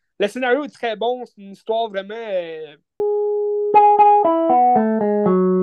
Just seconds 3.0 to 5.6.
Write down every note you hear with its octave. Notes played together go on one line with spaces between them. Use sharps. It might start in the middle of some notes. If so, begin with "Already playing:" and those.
Already playing: G#4
G#4
G#4
E4
B3
A3
G#3
F#3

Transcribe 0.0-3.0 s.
Le scénario est très bon, c'est une histoire vraiment... Euh,